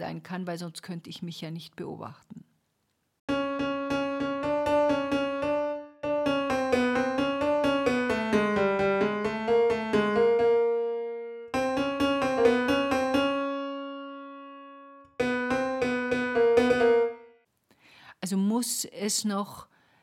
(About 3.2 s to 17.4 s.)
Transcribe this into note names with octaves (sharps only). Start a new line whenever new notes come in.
C#4
C#4
C#4
C#4
D4
D4
C#4
C#4
D4
D4
C#4
C4
B3
C4
C#4
D4
C#4
B3
A3
G#3
G3
G3
G#3
A3
A#3
A3
G#3
A#3
A#3
C4
C#4
C#4
C4
A#3
B3
C#4
C4
C#4
B3
C4
B3
B3
A#3
B3
B3
A#3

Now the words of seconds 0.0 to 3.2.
sein kann, weil sonst könnte ich mich ja nicht beobachten.